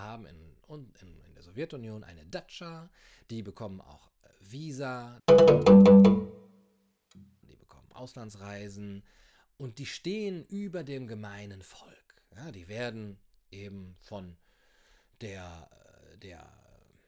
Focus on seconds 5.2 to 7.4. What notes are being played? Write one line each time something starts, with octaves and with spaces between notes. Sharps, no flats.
C#3 E3
E3
A#2 D3
G2 A#2
G2
A2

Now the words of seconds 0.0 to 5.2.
haben in, in, in, der Sowjetunion eine Datscha, die bekommen auch äh, Visa,